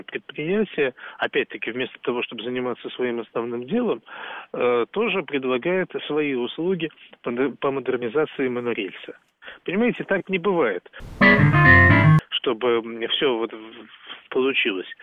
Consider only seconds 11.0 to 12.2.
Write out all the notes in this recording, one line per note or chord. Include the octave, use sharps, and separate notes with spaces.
G3 B3 E4 G#4 C#5 D5
C2 G#2 D3
D2 D#4 F4
F#2 C3 C4 F4
G#2 F3 C#4 D4 E4
D#3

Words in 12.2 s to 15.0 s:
чтобы все вот получилось